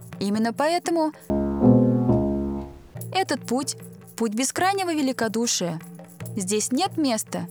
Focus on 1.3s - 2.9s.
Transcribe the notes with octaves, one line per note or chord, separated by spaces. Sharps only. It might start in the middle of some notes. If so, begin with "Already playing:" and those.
Already playing: C#2
B2 G#3 C4
C#2